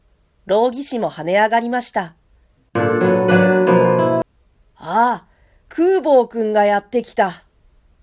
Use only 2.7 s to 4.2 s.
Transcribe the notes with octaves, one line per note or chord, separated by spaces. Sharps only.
A#2 D4 A4
F#3 B3
F#3 A#3 D4 B4
B2 F3 A#3 B3
E4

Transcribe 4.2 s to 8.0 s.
ああ、空母くんがやってきた。